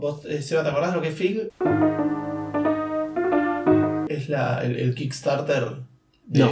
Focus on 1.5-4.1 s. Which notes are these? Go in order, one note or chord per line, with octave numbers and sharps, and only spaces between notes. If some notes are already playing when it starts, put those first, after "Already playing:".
F#4
G#2 D#3 D4 F4
D#4
D4
D4
D#4
F4
F#4
D4 F4
G#2 D#3 D#4 F#4
D#4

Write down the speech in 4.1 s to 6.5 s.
Es la, el, el Kickstarter de- No.